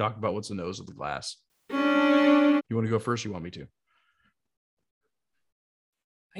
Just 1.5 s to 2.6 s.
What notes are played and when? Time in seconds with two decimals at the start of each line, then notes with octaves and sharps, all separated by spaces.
1.71 C#4 D4